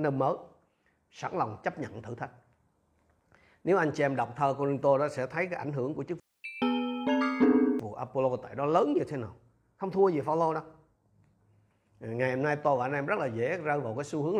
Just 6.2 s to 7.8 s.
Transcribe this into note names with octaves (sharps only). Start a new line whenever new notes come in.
D7 E7
B3 B4 G#5 E6 D#7 G7
C4 D5 A5 G#6 F7
D6 D#6 F6 G#6 C7 C#7
B3 C4 D4 D#4 G#4 A4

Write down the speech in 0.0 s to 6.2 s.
nơi mới sẵn lòng chấp nhận thử thách nếu anh chị em đọc thơ Corinto đó sẽ thấy cái ảnh hưởng của chức